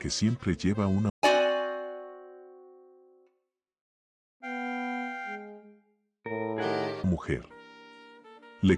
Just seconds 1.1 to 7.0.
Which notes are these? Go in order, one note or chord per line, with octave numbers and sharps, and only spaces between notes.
C4 F#4 D5 G#5
B3 F5 G5
G#3
A2 A#4
D#3 G4 G#4 A#4 F#5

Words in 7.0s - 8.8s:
mujer. Le